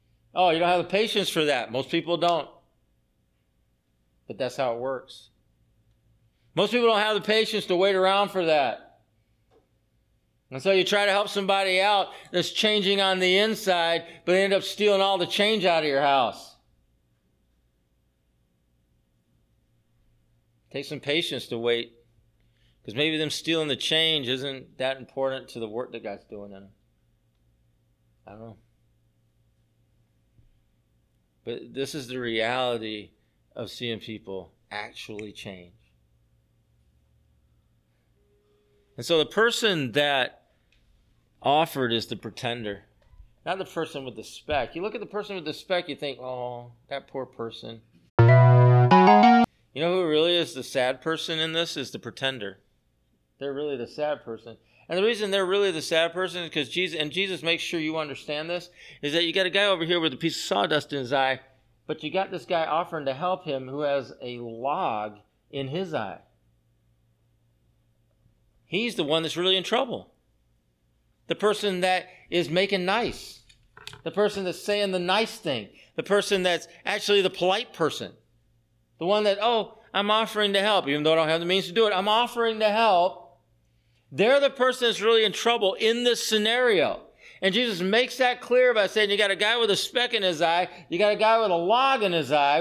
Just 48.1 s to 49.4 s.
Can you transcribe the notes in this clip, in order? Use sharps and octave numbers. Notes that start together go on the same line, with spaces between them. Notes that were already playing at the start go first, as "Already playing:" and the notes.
A#2
B2 E5
F#3 G#5 B5
G#3 F#5 A#5
A#3 F#5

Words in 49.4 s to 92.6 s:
You know who really is the sad person in this? Is the pretender. They're really the sad person. And the reason they're really the sad person is because Jesus, and Jesus makes sure you understand this, is that you got a guy over here with a piece of sawdust in his eye but you got this guy offering to help him who has a log in his eye. He's the one that's really in trouble. The person that is making nice. The person that's saying the nice thing. The person that's actually the polite person. The one that, oh, I'm offering to help, even though I don't have the means to do it. I'm offering to help. They're the person that's really in trouble in this scenario. And Jesus makes that clear by saying you got a guy with a speck in his eye, you got a guy with a log in his eye.